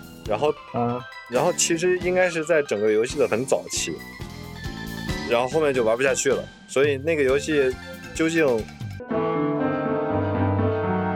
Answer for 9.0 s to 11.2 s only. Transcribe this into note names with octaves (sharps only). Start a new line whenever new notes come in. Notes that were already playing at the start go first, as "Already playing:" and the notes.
Already playing: B3
E3 A3
D3
D#3 C4
A3
G2
G2
D#3 A3
F#3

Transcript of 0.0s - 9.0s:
然后啊，然后其实应该是在整个游戏的很早期，然后后面就玩不下去了，所以那个游戏究竟